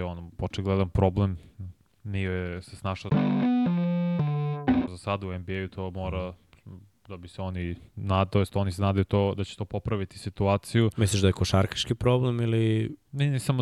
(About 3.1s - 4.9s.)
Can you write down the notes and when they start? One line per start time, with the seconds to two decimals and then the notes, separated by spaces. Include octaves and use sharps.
3.12 D3 G3 B3
3.42 B3
3.66 F3
4.19 D3
4.68 C2 F#2 B3 C4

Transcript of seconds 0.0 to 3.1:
on počegledan problem. Nije se snašao